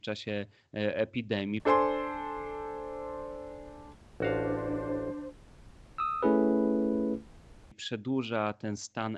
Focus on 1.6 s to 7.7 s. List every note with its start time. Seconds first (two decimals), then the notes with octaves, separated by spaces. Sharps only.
1.65 D4 A4 C5 G#5 C6
4.20 A1 D4 F#4 C5 F5
5.98 D#6 E6
6.23 A3 C#4 E4 G#4 B4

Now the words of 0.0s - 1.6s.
czasie e, epidemii,